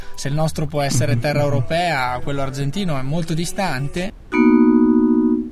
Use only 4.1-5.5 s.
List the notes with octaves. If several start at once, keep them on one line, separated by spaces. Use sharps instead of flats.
A#3 B3 D#4 F#4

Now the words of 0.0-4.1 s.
se il nostro può essere terra europea, quello argentino è molto distante.